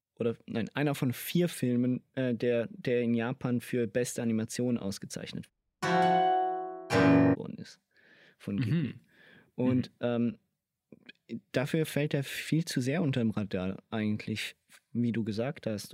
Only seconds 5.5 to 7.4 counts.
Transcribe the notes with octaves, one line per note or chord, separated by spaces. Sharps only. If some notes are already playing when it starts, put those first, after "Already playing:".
F3 E4 F#4
F#5
F#2 A#2 E3 A3 G5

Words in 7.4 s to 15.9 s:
worden ist. Von Ghibli. Mhm. Und mhm. Ähm, dafür fällt er viel zu sehr unter dem Radar eigentlich, wie du gesagt hast.